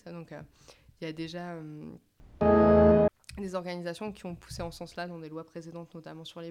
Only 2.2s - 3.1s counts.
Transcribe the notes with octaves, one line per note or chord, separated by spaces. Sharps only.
E2 A3 G#4 D#5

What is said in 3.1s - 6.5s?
des organisations qui ont poussé en ce sens-là dans des lois précédentes, notamment sur les